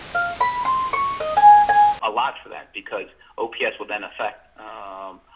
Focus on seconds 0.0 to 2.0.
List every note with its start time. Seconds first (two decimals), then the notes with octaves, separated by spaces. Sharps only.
0.15 F5
0.41 B5
0.65 C6
0.93 C#6
1.20 D#5
1.37 G#5
1.69 G#5